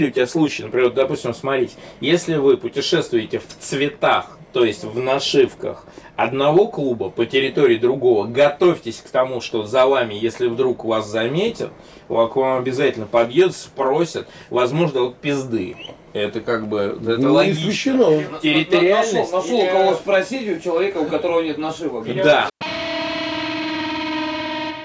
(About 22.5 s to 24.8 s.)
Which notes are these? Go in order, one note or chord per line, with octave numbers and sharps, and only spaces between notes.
D#4 E4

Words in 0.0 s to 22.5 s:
ли у тебя случаи, например, допустим, смотрите, если вы путешествуете в цветах, то есть в нашивках, одного клуба по территории другого, готовьтесь к тому, что за вами, если вдруг вас заметят, к вам обязательно подъедут, спросят, возможно, вот пизды. Это как бы это ну, логично. Территориальность. Нашел, нашел кого спросить у человека, у которого нет нашивок. Да.